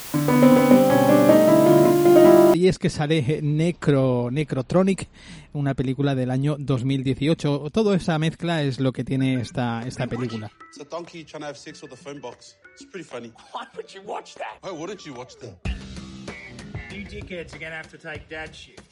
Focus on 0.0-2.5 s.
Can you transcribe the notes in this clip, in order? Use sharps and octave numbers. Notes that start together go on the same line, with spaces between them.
D3
B3
D3
C4
D3 B3
G3 C4
B2 C#4
G3 D4
A3 D#4
D3 E4
D3 F4
D3 F4
G3 F4
D#4
G3 E4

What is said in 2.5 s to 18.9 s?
Y es que sale Necro, Necrotronic, una película del año 2018. Toda esa mezcla es lo que tiene esta, esta película. It's a donkey trying to have sex with a phone box. It's pretty funny. Why would you watch that? Why wouldn't you watch that? You dickheads are gonna have to take dad's shift.